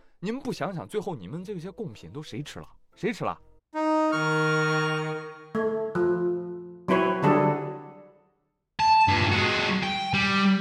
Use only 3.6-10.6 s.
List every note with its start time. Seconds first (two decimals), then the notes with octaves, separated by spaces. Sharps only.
3.75 D#4
4.12 D#3 C#6 F6
5.55 A3
5.95 F3
6.88 F#3 C4 E4 B4 C#5
7.23 D3 F#3 G3 D4 G#4 A4
8.80 A5
9.08 G2 A#2
9.31 G#3 F#4
9.83 G5
10.14 G3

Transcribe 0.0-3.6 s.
你们不想想，最后你们这些贡品都谁吃了？谁吃了？